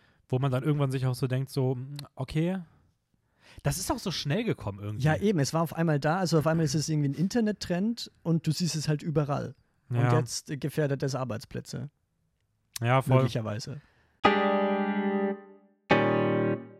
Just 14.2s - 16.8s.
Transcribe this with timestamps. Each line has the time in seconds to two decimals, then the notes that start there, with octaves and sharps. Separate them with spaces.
14.25 G3 G#3 D4 G4 G#4
15.91 A#2 D#3 G3 C#4